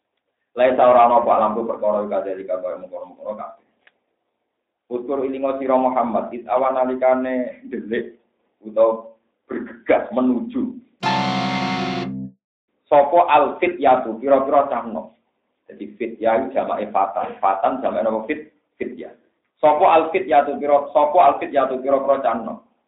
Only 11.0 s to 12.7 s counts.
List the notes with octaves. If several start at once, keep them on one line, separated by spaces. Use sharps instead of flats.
C2 F#3 G3 F4 A5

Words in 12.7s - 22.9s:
Sopo alfit yatu, piro-piro cahno. Jadi fit ya jamak fatan, fatan jamak nopo fit fit ya. Sopo alfit yatu piro, sopo alfit yatu piro-piro cahno.